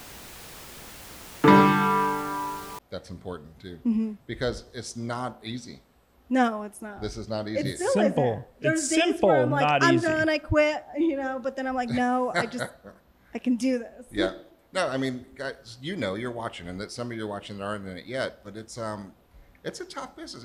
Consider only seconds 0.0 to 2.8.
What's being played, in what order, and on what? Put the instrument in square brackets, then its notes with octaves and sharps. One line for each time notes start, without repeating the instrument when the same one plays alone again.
[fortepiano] D3 G3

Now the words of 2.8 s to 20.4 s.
That's important too, Mm-hmm. because it's not easy. No, it's not. This is not easy. It's still Simple. isn't. There's It's days simple, where I'm like, not I'm easy. done, I quit, you know, but then I'm like, no, I just, I can do this. Yeah. No, I mean, guys, you know, you're watching, and that some of you are watching that aren't in it yet, but it's um, it's a tough business.